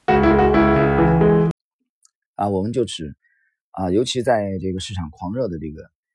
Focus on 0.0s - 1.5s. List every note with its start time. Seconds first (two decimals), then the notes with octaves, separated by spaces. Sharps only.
0.08 C#2 F#4
0.23 E4
0.31 G#3
0.39 F#4
0.54 C#2 E4
0.76 C#2
0.98 E3
1.21 G#3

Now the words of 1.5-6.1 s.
啊，我们就指啊，尤其在这个市场狂热的这个